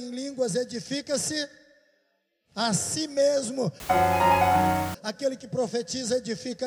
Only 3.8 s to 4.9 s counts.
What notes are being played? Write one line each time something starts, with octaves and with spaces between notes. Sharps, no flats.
F#2 F3 F#5
G#5
F#2 F3 A#5
G#5
F#5
F#2 D#3 F#3